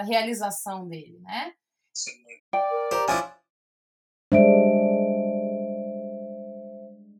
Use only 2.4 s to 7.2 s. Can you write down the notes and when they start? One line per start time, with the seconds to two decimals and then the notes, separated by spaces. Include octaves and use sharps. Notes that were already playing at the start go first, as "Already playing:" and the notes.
2.53 D5 G5
2.70 A#4
2.91 G4 C5 A#5
3.08 F3 C#4 D4 E4 G#5
4.32 G3 G#3 D4 C5 E5 D7